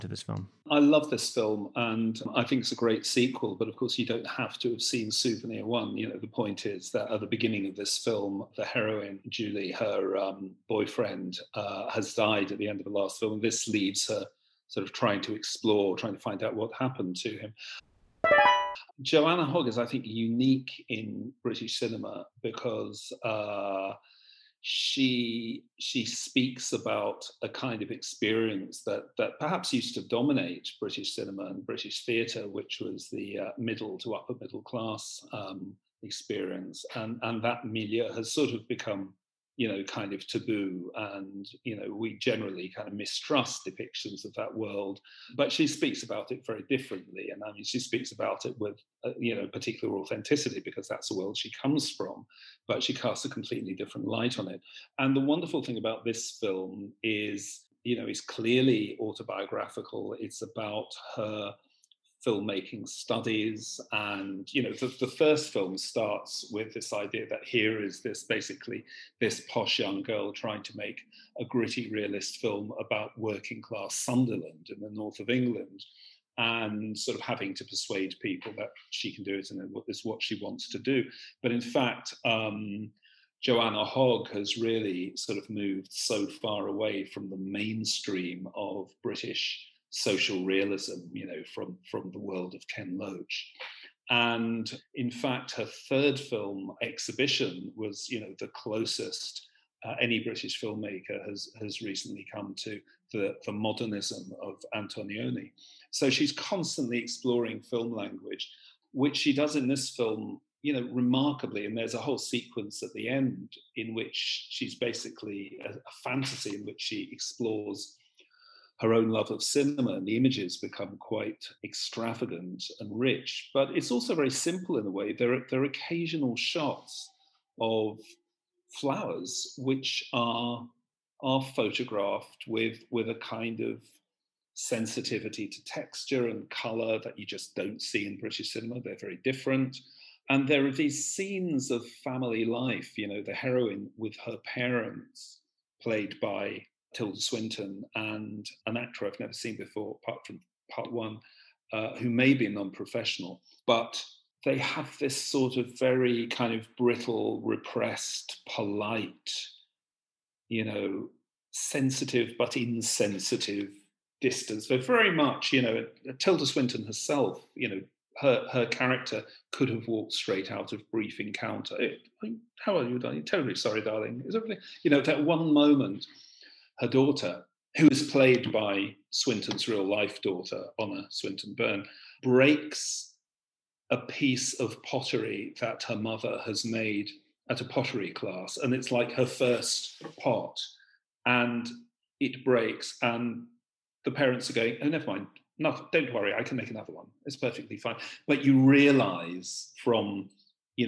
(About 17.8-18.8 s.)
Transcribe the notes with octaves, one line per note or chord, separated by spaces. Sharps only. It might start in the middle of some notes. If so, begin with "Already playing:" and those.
E5
D5
G#5
B5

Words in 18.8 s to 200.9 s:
Joanna Hogg is, I think, unique in British cinema because uh, she she speaks about a kind of experience that that perhaps used to dominate British cinema and British theatre, which was the uh, middle to upper middle class um, experience, and and that milieu has sort of become you know, kind of taboo. And, you know, we generally kind of mistrust depictions of that world. But she speaks about it very differently. And I mean, she speaks about it with, uh, you know, particular authenticity because that's the world she comes from. But she casts a completely different light on it. And the wonderful thing about this film is, you know, it's clearly autobiographical. It's about her filmmaking studies and you know the, the first film starts with this idea that here is this basically this posh young girl trying to make a gritty realist film about working class sunderland in the north of england and sort of having to persuade people that she can do it and it's what she wants to do. But in fact um, Joanna Hogg has really sort of moved so far away from the mainstream of British social realism, you know, from, from the world of Ken Loach. And in fact, her third film, Exhibition, was, you know, the closest uh, any British filmmaker has has recently come to the, the modernism of Antonioni. So she's constantly exploring film language, which she does in this film, you know, remarkably. And there's a whole sequence at the end in which she's basically a, a fantasy in which she explores her own love of cinema and the images become quite extravagant and rich. But it's also very simple in a way. There are, there are occasional shots of flowers which are are photographed with with a kind of sensitivity to texture and color that you just don't see in British cinema. They're very different. And there are these scenes of family life, you know, the heroine with her parents, played by Tilda Swinton, and an actor I've never seen before, apart from part one, uh, who may be non professional, but they have this sort of very kind of brittle, repressed, polite, you know, sensitive but insensitive distance. They're very much, you know, Tilda Swinton herself, you know, her her character could have walked straight out of Brief Encounter. It, how are you, darling? Terribly sorry, darling. Is everything? You know, that one moment, her daughter, who is played by Swinton's real life daughter, Honor Swinton Byrne, breaks a piece of pottery that her mother has made at a pottery class, and it's like her first pot, and it breaks, and the parents are going, "Oh, never mind, no, don't worry, I can make another one. It's perfectly fine." But you realise from you